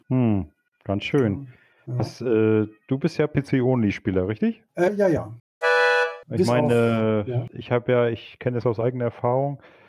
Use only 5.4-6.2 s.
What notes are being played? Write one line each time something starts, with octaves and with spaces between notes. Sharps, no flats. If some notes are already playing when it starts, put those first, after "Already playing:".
B4 D5 E5 G#5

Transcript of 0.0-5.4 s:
Hm, ganz schön. Was, äh, du bist ja PC-Only-Spieler, richtig? Äh, ja, ja.